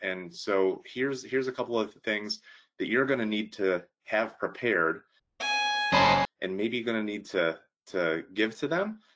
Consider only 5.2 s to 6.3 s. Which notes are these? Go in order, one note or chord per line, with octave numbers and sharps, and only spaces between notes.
G#5
F#1 C5 C#5 D#5 G#5 A5 B5 C7